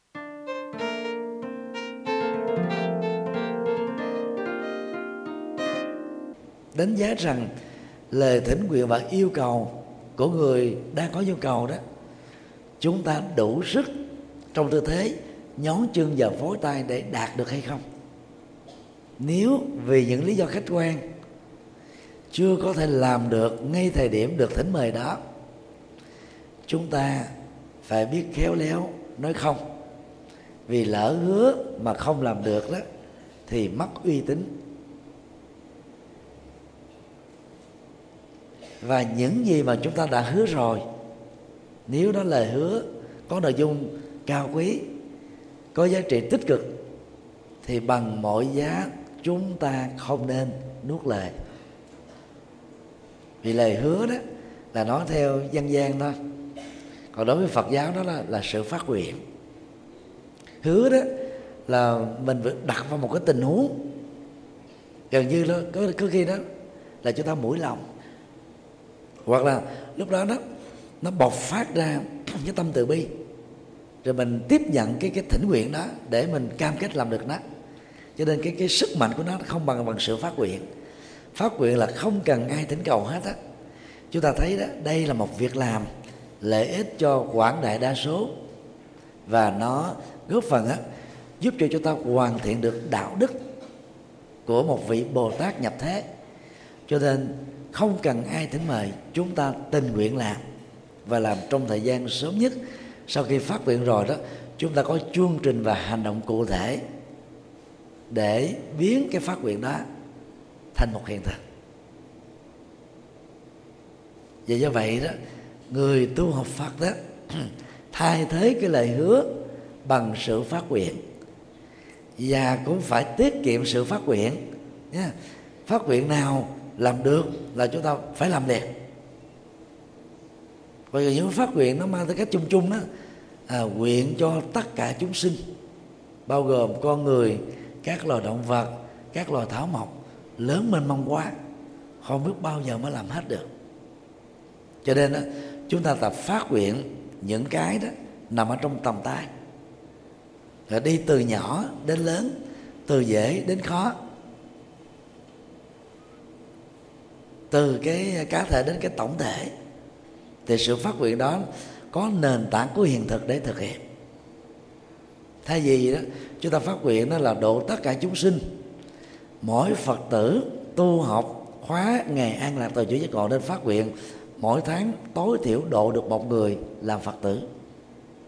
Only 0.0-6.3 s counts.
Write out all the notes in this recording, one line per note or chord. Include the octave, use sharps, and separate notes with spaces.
D4
C5
A3
A#3 A#4
C4
A#4
C4 A4
A#3
A3
A#3
F3
G3
A3 G4
A4
C4
A#3 G4
A#3 A4
A#3
C4
D4 D#5
G4
F4
D#5
F4
D#4
C4 D#5
D4
C4